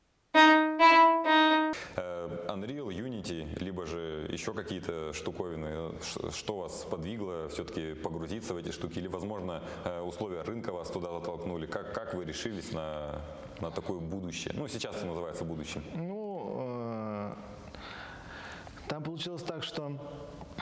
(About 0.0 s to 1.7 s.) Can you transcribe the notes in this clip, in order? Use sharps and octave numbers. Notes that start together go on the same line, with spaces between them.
D#4
E4
D#4